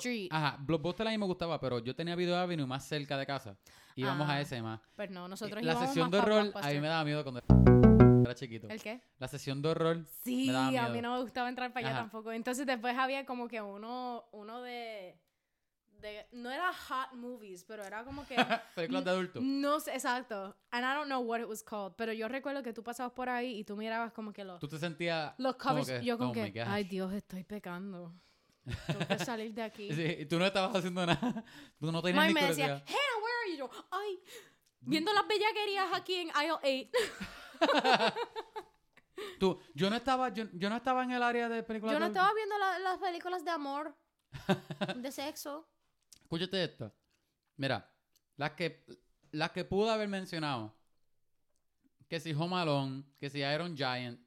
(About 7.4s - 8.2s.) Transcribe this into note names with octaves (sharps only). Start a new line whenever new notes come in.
B1
B2
B1 A3
B2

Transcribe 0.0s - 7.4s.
street. Ajá, Blockbuster a mí me gustaba, pero yo tenía Video Avenue más cerca de casa. Íbamos Ah, a ese más. Pero no, nosotros La íbamos sesión más de horror a mí me daba miedo cuando